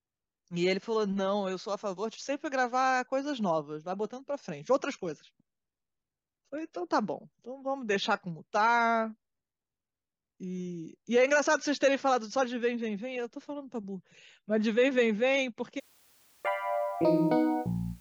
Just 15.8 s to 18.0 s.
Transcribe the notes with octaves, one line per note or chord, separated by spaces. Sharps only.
D5 F5 G5 B5
E3 F3 D#4
B3 D#4 F#5
A#1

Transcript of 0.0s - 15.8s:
E ele falou, não, eu sou a favor de sempre gravar coisas novas, vai botando pra frente, outras coisas. Eu falei, então tá bom, então vamos deixar como tá. E, e é engraçado vocês terem falado só de Vem, Vem, Vem, eu tô falando pra burro, mas de Vem, Vem, Vem, porque